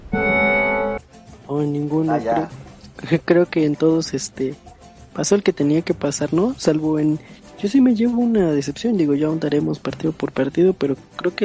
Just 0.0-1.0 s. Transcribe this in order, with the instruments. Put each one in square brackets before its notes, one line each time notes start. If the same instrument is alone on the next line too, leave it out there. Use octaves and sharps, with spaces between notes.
[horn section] C3 B3 A4 [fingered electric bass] G#3 [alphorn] C#4 [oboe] F#5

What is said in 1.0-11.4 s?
O en ninguno. Ah, creo que en todos este pasó el que tenía que pasar, ¿no? Salvo en yo sí me llevo una decepción, digo, ya ahondaremos partido por partido, pero creo que